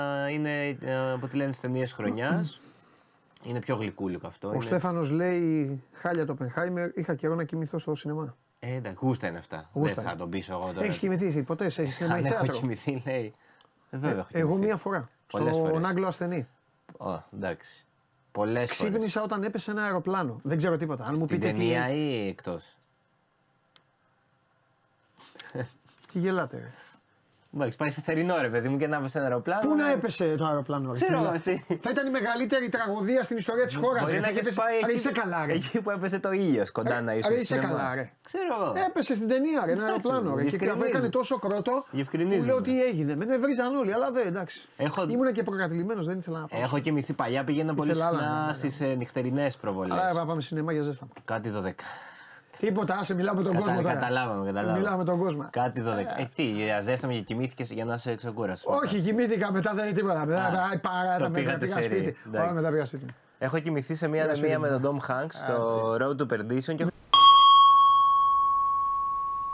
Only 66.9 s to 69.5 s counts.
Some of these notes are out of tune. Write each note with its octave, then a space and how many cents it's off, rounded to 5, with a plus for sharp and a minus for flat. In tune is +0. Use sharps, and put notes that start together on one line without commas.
C#6 -5